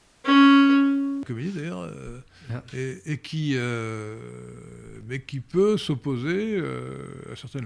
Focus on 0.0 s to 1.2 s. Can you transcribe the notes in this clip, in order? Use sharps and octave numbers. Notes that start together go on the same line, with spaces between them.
C#4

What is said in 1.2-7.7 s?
communiste, d'ailleurs, euh, ah. et, qui, euh, mais qui peut s'opposer euh, à certaines